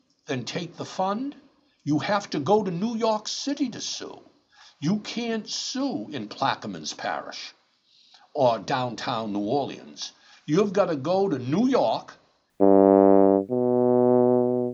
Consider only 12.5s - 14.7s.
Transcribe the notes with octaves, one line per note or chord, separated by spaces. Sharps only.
G2
B2